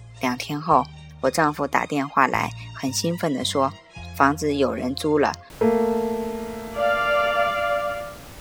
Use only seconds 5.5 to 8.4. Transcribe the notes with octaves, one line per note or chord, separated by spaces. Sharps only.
A3 A#3
D5 F5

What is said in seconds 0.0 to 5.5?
两天后，我丈夫打电话来，很兴奋地说：“房子有人租了，